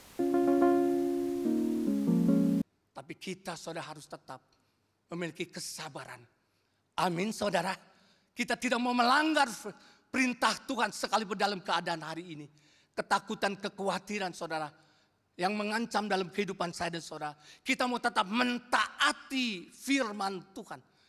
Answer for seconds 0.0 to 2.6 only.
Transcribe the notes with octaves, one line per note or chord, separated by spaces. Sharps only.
C#4 F4
C#4 F4
C#4 F4
C#4 F4
A#3 D#4
G#3 C#4
F3 A#3
G#3 C#4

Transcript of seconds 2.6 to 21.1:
Tapi kita saudara harus tetap memiliki kesabaran. Amin saudara. Kita tidak mau melanggar perintah Tuhan sekalipun dalam keadaan hari ini. Ketakutan, kekhawatiran saudara. Yang mengancam dalam kehidupan saya dan saudara. Kita mau tetap mentaati firman Tuhan.